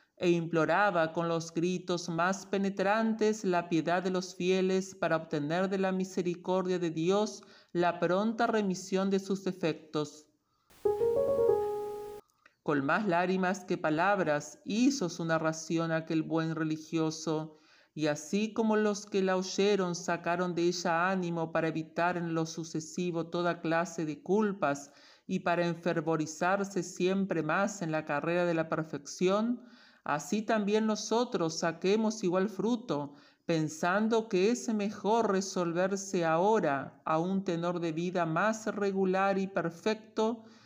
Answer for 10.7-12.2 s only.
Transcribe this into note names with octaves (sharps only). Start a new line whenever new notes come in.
G#4
A#4
C#5
C#5
A#4
G#4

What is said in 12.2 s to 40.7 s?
Con más lágrimas que palabras hizo su narración aquel buen religioso, y así como los que la oyeron sacaron de ella ánimo para evitar en lo sucesivo toda clase de culpas y para enfervorizarse siempre más en la carrera de la perfección, así también nosotros saquemos igual fruto, pensando que es mejor resolverse ahora a un tenor de vida más regular y perfecto